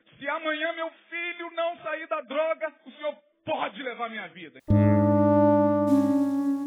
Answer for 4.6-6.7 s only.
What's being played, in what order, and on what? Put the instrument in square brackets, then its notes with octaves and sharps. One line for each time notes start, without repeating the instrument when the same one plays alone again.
[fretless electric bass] G#2 [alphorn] D4
[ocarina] C#4